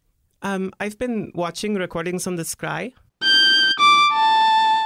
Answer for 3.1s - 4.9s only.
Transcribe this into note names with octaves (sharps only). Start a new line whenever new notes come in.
G6
D6
A5